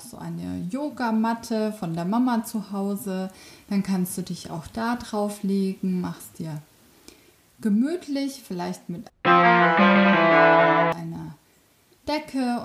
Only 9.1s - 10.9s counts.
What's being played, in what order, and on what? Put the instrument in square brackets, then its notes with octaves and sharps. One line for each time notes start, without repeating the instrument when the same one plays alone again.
[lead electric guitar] F3 [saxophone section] C4
[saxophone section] A#3
E3
[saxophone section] F3 [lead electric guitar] G3
[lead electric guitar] G3
[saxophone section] F3
[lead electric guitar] E3
[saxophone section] D3
D3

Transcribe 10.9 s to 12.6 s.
einer Decke